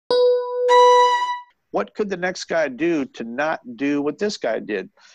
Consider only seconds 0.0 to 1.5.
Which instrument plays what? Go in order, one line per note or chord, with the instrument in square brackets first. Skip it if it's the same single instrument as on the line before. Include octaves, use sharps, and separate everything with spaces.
[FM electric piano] B4
[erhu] B5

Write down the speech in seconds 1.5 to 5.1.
What could the next guy do to not do what this guy did?